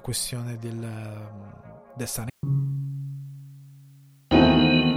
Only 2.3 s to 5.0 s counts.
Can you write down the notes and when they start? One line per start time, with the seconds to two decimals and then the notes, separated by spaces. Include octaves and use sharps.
2.43 C#3
4.31 D#2 D#3 E3 A3 B3 C4 D#4 F#4